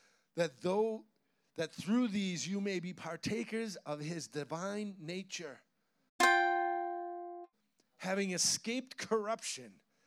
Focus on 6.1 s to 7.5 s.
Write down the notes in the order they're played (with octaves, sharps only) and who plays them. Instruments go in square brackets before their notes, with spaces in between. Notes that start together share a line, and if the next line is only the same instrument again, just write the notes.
[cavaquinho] F4 G5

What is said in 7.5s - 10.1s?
having escaped corruption